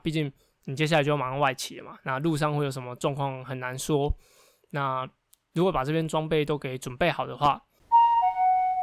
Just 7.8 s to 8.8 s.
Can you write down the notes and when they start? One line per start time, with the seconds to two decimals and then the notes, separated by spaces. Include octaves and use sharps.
7.92 A#5
8.21 F#5